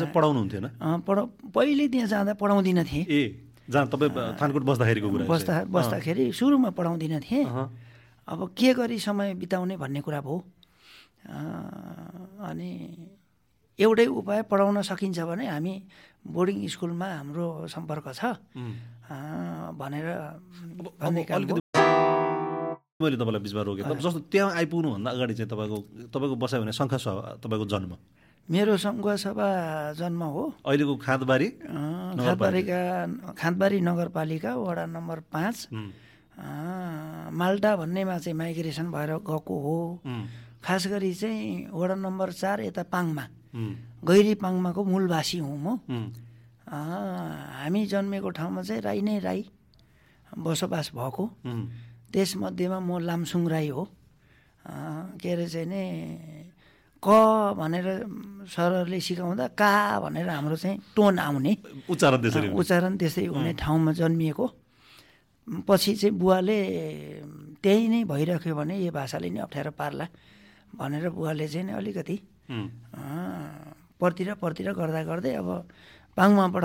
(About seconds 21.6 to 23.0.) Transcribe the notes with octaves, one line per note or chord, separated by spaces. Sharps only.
D#3 E3 B3 E4 G4